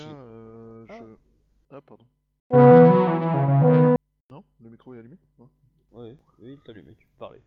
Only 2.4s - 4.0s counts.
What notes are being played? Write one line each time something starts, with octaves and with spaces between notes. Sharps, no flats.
C#3 B3
E3
F#3
E3
E3
C#3
C#3
D#3 B3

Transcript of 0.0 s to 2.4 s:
déjà, euh, Ah. je... Ah, pardon.